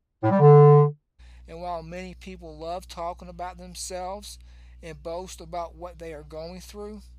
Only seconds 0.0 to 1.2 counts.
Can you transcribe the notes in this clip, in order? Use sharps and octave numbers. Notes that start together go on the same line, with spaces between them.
A2
G3
D3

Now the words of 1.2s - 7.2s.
And while many people love talking about themselves and boast about what they are going through,